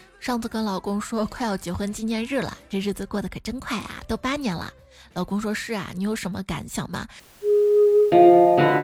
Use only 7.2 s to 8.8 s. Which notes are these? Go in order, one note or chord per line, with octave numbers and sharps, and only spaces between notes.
G#4
F3 D#5
D3 F#4 B4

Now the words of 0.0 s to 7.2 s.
上次跟老公说快要结婚纪念日了，这日子过得可真快啊，都八年了。老公说是啊，你有什么感想吗？